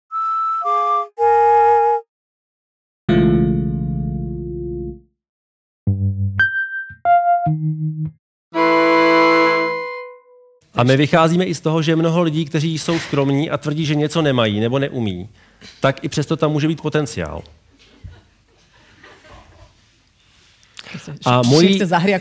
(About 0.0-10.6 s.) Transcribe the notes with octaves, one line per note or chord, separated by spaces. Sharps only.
E6
G#4 F5 D6
A#4 G#5
B1 C#3 E3 G#3 A3 F4
G2
G6
F5
D#3
E3 A3 E4 B4 C6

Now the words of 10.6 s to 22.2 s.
A my vycházíme i z toho, že mnoho lidí, kteří jsou skromní a tvrdí, že něco nemají nebo neumí, tak i přesto tam může být potenciál. A mojí-